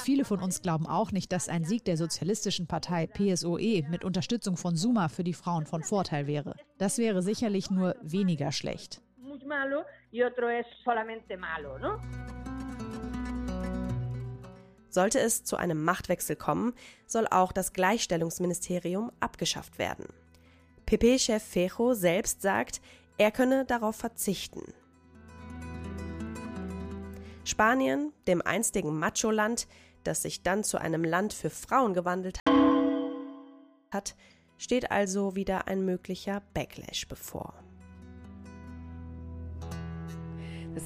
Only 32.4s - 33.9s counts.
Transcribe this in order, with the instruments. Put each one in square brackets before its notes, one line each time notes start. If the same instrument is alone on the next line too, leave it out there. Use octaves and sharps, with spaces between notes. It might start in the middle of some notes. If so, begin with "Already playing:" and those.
[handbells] C#4 D#4 B4 E5 C6 C#6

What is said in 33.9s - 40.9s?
hat, steht also wieder ein möglicher Backlash bevor. Das